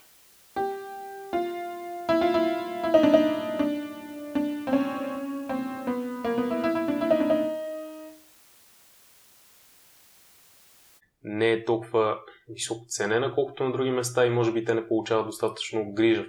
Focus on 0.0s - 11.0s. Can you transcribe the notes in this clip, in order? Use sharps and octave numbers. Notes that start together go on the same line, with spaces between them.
G4
F4
E4
F4
E4
E4
D#4
D4
D#4
D4
D4
C4
C#4
C4
B3
A#3
B3
E4
E4
E4
D4
E4
D#4
D4
D#4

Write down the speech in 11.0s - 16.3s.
не е толкова високо ценена, колкото на други места и може би те не получават достатъчно грижа в